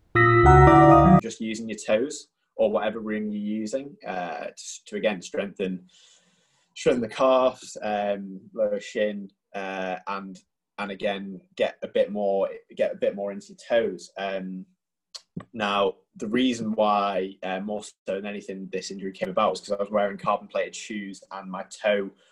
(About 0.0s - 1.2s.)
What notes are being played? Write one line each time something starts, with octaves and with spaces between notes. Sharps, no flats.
A#2 F4 D#6 E6 A#6 B6
C#2 C#3 F#4 F#5 A#5 E6
D3 E4 D5 D6 A#6
D#5 F5 D#6
D#3 F#3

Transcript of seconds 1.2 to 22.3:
just using your toes or whatever room you're using uh, to, to, again strengthen strengthen the calves, um, lower shin, uh, and and again get a bit more get a bit more into your toes. Um, now the reason why, uh, more so than anything, this injury came about was because I was wearing carbon plated shoes and my toe